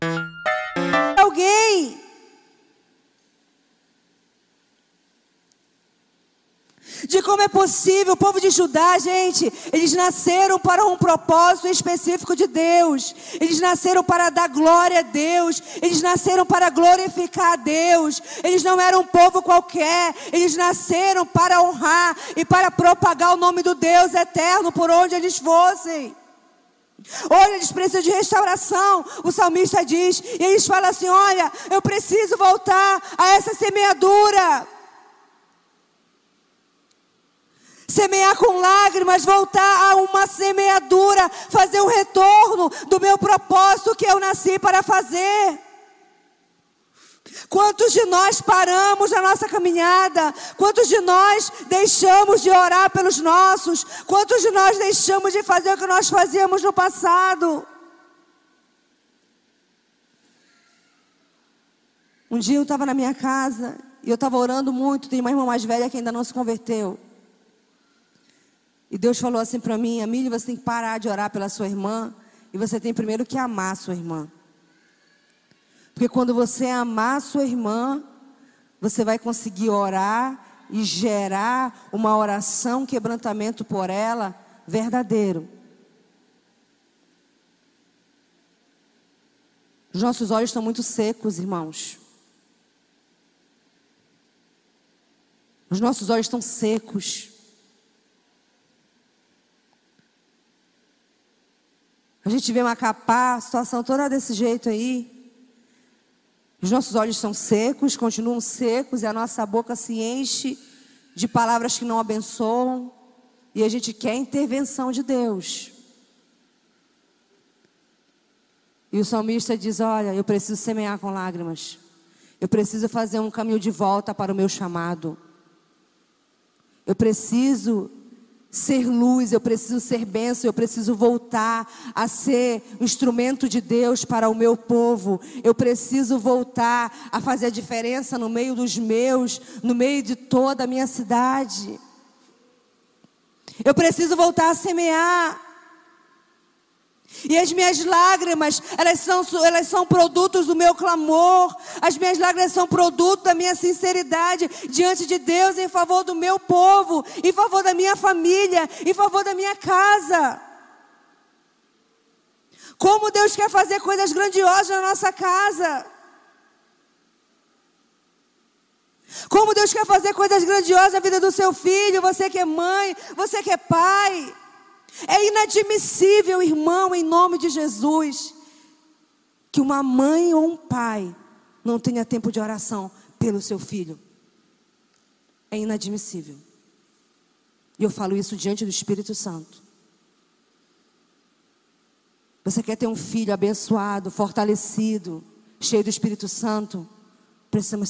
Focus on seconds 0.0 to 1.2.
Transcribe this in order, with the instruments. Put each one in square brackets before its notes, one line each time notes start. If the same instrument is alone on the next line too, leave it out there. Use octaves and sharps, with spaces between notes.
[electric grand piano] E3
F6
D#5 F#5 E6 A6 C7
F3 C#4
D4 C5 E5 G5 D6 A6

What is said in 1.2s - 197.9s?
alguém. De como é possível o povo de Judá, gente, eles nasceram para um propósito específico de Deus, eles nasceram para dar glória a Deus, eles nasceram para glorificar a Deus, eles não eram um povo qualquer, eles nasceram para honrar e para propagar o nome do Deus eterno por onde eles fossem. Olha, eles precisam de restauração. O salmista diz, e eles falam assim: Olha, eu preciso voltar a essa semeadura. Semear com lágrimas, voltar a uma semeadura, fazer um retorno do meu propósito que eu nasci para fazer. Quantos de nós paramos na nossa caminhada? Quantos de nós deixamos de orar pelos nossos? Quantos de nós deixamos de fazer o que nós fazíamos no passado? Um dia eu estava na minha casa e eu estava orando muito. Tem uma irmã mais velha que ainda não se converteu. E Deus falou assim para mim, Amília, você tem que parar de orar pela sua irmã. E você tem primeiro que amar a sua irmã. Porque quando você amar a sua irmã, você vai conseguir orar e gerar uma oração, quebrantamento por ela verdadeiro. Os nossos olhos estão muito secos, irmãos. Os nossos olhos estão secos. A gente vê Macapá, a situação toda desse jeito aí. Os nossos olhos são secos, continuam secos, e a nossa boca se enche de palavras que não abençoam. E a gente quer a intervenção de Deus. E o salmista diz: Olha, eu preciso semear com lágrimas. Eu preciso fazer um caminho de volta para o meu chamado. Eu preciso ser luz, eu preciso ser bênção, eu preciso voltar a ser instrumento de Deus para o meu povo. Eu preciso voltar a fazer a diferença no meio dos meus, no meio de toda a minha cidade. Eu preciso voltar a semear. E as minhas lágrimas, elas são, elas são produtos do meu clamor. As minhas lágrimas são produto da minha sinceridade diante de Deus em favor do meu povo, em favor da minha família, em favor da minha casa. Como Deus quer fazer coisas grandiosas na nossa casa. Como Deus quer fazer coisas grandiosas na vida do seu filho, você que é mãe, você que é pai. É inadmissível, irmão, em nome de Jesus, que uma mãe ou um pai não tenha tempo de oração pelo seu filho. É inadmissível. E eu falo isso diante do Espírito Santo. Você quer ter um filho abençoado, fortalecido, cheio do Espírito Santo? Precisamos